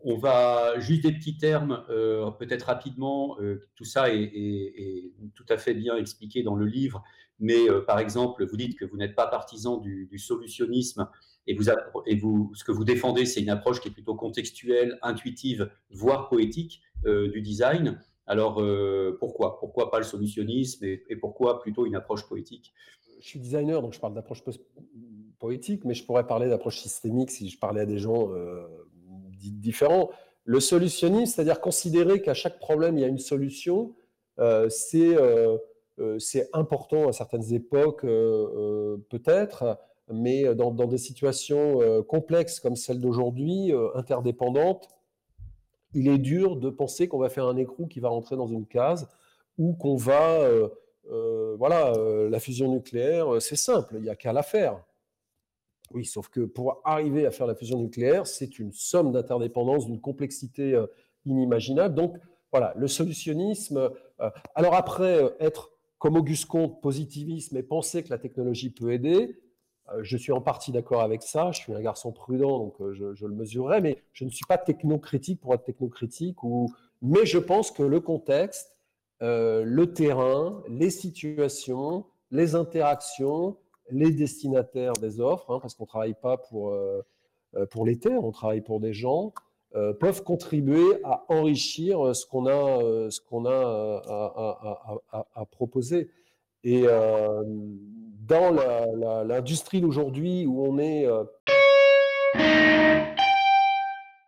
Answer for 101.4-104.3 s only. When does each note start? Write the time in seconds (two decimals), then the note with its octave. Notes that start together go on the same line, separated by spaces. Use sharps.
101.49 C#5
102.35 D2 D#4
103.19 G5